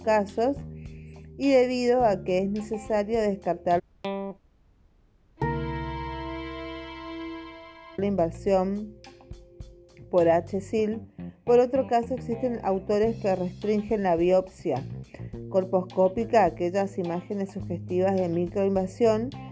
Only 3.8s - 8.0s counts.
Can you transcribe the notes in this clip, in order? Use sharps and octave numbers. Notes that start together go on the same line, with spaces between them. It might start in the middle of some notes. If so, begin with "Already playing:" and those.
G3
C2 D3 A#3 E4 A#4 C6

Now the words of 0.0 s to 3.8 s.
casos y debido a que es necesario descartar